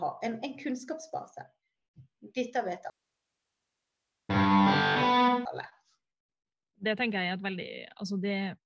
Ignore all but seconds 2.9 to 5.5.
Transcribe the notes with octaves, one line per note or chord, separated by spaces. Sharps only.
G2
D3 G4
B3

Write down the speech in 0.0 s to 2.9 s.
ha. En, en kunnskapsbase. Dette vet